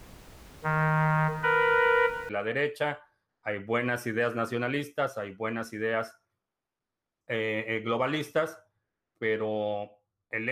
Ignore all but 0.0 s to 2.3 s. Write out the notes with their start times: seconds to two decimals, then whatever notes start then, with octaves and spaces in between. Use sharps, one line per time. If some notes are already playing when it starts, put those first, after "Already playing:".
0.64 D#3
1.43 A#4 B4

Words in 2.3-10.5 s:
la derecha, hay buenas ideas nacionalistas, hay buenas ideas eh, globalistas, pero el